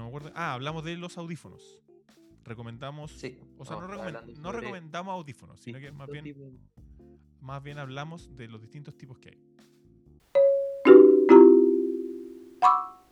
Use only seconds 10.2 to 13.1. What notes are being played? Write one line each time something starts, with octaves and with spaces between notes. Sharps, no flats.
C#5
C#4 D#4 F#4 G4 B4
C4 E4 F4 G4 A#5
F#5 B5 C#6 D6 E6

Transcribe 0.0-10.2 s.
no me acuerdo. Ah, hablamos de los audífonos. Recomendamos. Sí. O sea, no, no recomendamos audífonos, sino que más bien, más bien hablamos de los distintos tipos que hay.